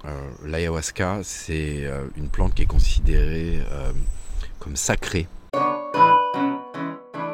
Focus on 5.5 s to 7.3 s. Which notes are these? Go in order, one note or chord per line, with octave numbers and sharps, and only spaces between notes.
D3 F#3 B3 D4 C#5
A2 E3 G#3 D4 B4
B2 F#3 C#4
E3 G#3 C#4
E3 A3 D4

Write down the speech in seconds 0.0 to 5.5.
l'ayahuasca, c'est une plante qui est considérée comme sacrée